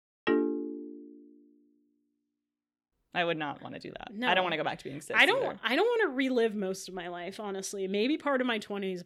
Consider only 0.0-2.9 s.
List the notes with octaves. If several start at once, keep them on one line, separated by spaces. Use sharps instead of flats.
A#3 D4 F4 G4 A4